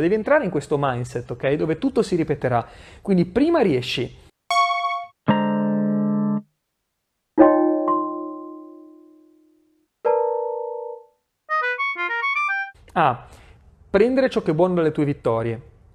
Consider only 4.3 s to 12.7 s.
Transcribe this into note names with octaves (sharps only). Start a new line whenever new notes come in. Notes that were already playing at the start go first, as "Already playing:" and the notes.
F5 C#6
D3 G#3 C5 A#5
D#4 F4 C#5 D#5 G5 C6
C6
A#4 B4 D5 A5 A#5
D#5
B4
C#6
F4
A#4
C#6
D6
G5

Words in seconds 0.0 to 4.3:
Devi entrare in questo mindset, ok? Dove tutto si ripeterà. Quindi prima riesci